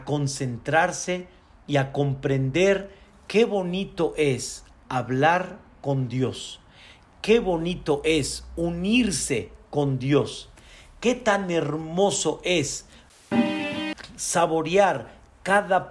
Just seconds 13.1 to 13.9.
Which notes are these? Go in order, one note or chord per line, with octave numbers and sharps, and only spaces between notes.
G3 D#4
D#4
D4
D#4